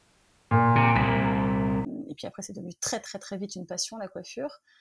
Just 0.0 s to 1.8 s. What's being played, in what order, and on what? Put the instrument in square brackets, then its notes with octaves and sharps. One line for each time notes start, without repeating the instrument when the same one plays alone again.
[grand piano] A#2
[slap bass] C3
[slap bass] C2 A#2 [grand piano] B6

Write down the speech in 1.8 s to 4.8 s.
et puis après, c'est devenu très très très vite une passion, la coiffure.